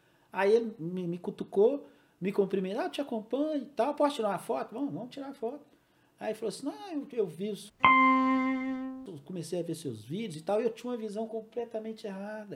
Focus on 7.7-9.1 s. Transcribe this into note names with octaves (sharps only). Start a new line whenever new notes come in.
C4 C6